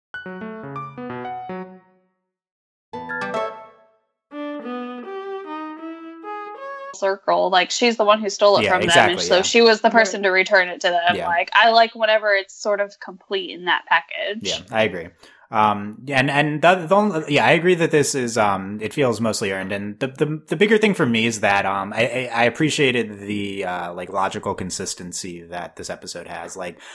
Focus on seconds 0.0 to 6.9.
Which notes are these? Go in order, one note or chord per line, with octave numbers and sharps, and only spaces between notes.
F#6
F#3
A3
C#3
D6
B3
B2
F#5
F#3
E2 B4 A5
F6 G#6 A6
G3 D6
A4 C#5 E5 E6
D4
B3
G4
D#4
E4
G#4
C#5